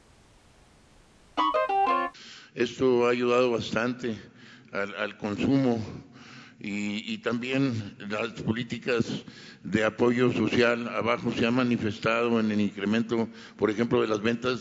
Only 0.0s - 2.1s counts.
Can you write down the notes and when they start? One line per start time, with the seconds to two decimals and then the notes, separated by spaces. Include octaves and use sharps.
1.37 D#4 B5 C#6
1.54 C5 D#5
1.69 G4
1.86 C4 F4 C#5